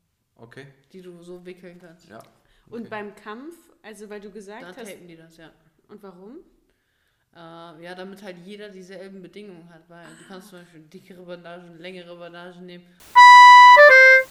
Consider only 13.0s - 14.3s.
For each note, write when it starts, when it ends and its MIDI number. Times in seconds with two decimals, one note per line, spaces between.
13.16 13.76 83
13.77 13.85 74
13.89 14.16 72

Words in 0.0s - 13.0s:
Okay. die du so wickeln kannst. Ja. Und Okay. beim Kampf, also weil du gesagt Da hast, tapen die das, ja. und warum? Äh, ja, damit halt jeder dieselben Bedingungen hat, weil du kannst zum Beispiel dickere Bandagen, längere Bandagen nehmen